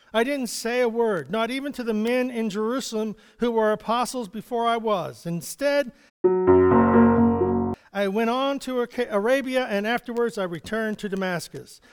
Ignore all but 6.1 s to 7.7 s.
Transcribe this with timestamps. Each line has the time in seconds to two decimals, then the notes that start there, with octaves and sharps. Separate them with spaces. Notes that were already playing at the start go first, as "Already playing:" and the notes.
6.24 F#3
6.47 F#2
6.71 F#1
6.93 A#3
7.17 F#1
7.40 F#3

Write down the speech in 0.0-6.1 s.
I didn't say a word, not even to the men in Jerusalem who were apostles before I was. Instead,